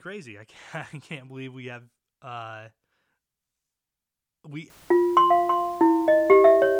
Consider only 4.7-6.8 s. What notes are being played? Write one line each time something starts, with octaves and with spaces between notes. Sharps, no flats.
F4
C6
F5
C6
E4
D#5
G4
E5
C#5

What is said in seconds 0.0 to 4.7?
crazy. I can't, I can't believe we have, uh, we